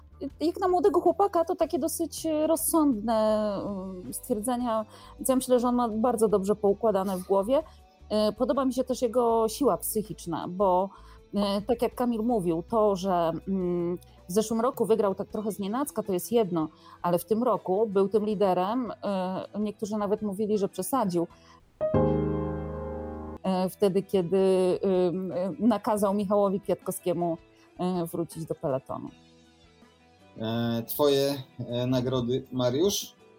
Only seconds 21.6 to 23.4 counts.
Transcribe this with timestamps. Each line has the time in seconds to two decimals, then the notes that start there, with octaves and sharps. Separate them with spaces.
21.81 D#5
21.94 D#2 D#3 G#3 G#4 C5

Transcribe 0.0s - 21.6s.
jak na młodego chłopaka, to takie dosyć rozsądne um, stwierdzenia. Ja myślę, że on ma bardzo dobrze poukładane w głowie. E, podoba mi się też jego siła psychiczna, bo e, tak jak Kamil mówił, to, że mm, w zeszłym roku wygrał tak trochę z nienacka, to jest jedno, ale w tym roku był tym liderem. E, niektórzy nawet mówili, że przesadził